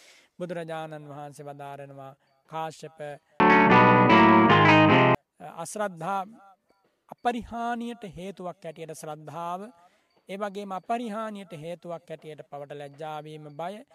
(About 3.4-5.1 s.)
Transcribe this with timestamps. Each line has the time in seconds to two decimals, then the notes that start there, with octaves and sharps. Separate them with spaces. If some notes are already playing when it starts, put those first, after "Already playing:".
Already playing: D2 D3 F#3 A3
3.50 C#4
3.69 B1 B2 G3 B3 D4
4.09 A2 F#3 A#3 E4
4.49 G#2 D#3 G#3 F4
4.65 E4
4.68 D#4
4.89 C3 F3 G#3 C4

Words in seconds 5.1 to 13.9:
අශ්‍රද්ධා අපරිහානියට හේතුවක් ඇටියට ශ්‍රද්ධාව ඒවගේම අපරිහානියට හේතුවක් ඇටියට පවට ලැජ්ජාවීම බය